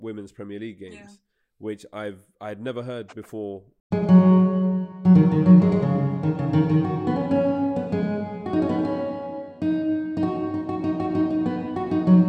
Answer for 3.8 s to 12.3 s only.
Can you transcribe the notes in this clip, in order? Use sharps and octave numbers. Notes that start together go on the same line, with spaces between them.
G#3
F#3
F#3
D#3
D#3
F#3
G#3
G#3
C#3
D#3
C#3
D#3
D#3
F#4
B3
C#4
C#4
B3
G#3
F#4
D#4
C#4
B3
C#4
D#4
D#4
F#4
D#4
F#4
D#4
F#4
D#4
D#4
B3
F#4
D#4
F#3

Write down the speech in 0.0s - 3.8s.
women's Premier League games, yeah. Which I've I'd never heard before,